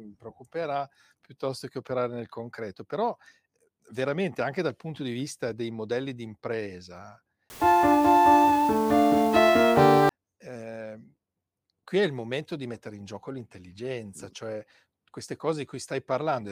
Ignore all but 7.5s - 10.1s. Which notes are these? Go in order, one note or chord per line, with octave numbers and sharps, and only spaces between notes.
F4 A5
D4
F4 A5
D4
D4
A3
D4 F5
A3
F4 E5
A#3
D3 G4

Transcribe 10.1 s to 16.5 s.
eh, qui è il momento di mettere in gioco l'intelligenza, cioè queste cose di cui stai parlando.